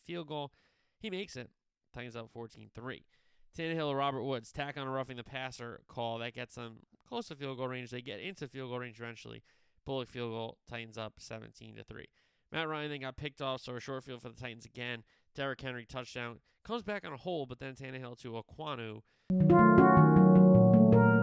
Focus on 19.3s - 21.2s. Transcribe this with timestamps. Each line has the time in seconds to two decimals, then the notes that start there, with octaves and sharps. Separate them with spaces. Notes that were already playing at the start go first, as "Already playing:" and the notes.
Already playing: F#3
19.40 D#3
19.50 F4
19.59 A3
19.78 C#4 F#4
19.97 D#3
20.16 F#3
20.35 F#3
20.54 A#2
20.73 A3
20.92 A#2 A#4